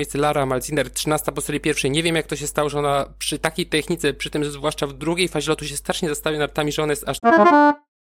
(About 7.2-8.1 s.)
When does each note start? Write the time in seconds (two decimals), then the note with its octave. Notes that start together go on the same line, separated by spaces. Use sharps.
7.24 A#3
7.31 E4
7.37 G#3
7.44 F4
7.51 D4